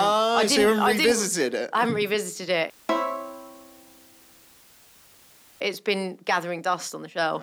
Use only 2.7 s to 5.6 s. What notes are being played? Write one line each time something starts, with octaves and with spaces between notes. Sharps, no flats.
C4 E4 C#5 E5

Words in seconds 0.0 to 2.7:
Oh, I so you haven't I revisited it? I haven't revisited it.